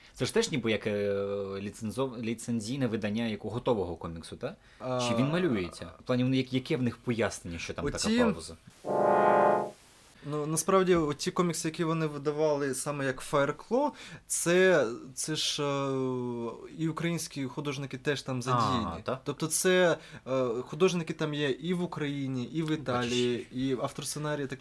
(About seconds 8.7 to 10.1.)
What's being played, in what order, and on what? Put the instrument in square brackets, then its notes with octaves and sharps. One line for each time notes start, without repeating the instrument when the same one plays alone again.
[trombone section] B2 D3 F3 G3 G#3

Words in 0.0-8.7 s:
Це ж теж ніби як е, ліцензов... ліцензійне видання як у готового коміксу, так? Чи він малюється? В плані, яке в них пояснення, що там Оці- така пауза?